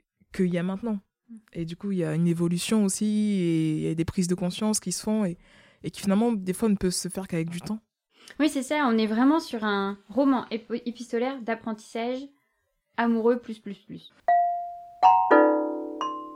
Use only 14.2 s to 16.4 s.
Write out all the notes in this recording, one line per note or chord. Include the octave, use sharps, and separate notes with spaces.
F5
F#5 G#5 A#5 C6
C#4 D#4 F4 A4 B4 D5
C6